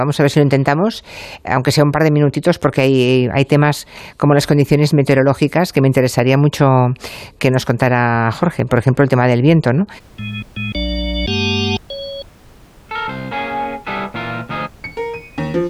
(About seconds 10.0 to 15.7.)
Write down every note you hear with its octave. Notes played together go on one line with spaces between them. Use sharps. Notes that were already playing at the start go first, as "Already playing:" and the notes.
A2 G#3
A2 G#3
A#1 F#3 D4 D5
G2 G#3 A#3 G4 F#5 A5
C#5
A4 A#4
C2 C5
A#3 C#4 G#4
G3 B3 E4 G#4 A4 B4
A#2 E3 F4 A#4
D2 F3 D#4 G#4
C#7
A#4
D#7
D#2
F3